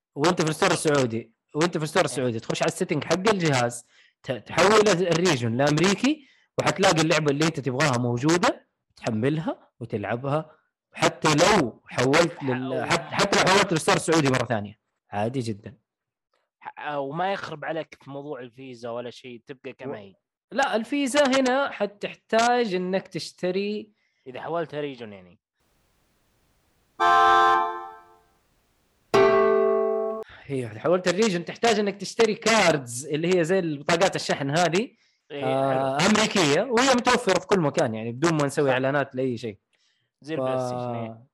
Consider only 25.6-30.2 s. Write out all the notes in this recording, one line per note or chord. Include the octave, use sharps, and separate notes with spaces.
F4 A4 G5 D6
A3 G4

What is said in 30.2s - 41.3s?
هي حولت ال region تحتاج إنك تشتري cards اللي هي زي بطاقات الشحن هذه إيه. آه أمريكية وهي متوفرة في كل مكان يعني بدون ما نسوي صح. إعلانات لأي شيء. زي ستيشن إيه.